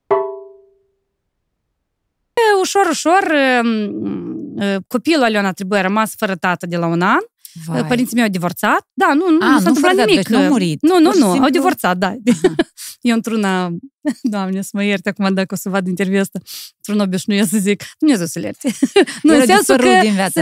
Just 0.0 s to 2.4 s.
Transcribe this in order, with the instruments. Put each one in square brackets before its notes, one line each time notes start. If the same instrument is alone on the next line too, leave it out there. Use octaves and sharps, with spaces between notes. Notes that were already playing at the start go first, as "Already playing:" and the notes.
[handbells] G4 G#4 E5 A5 B5 C#6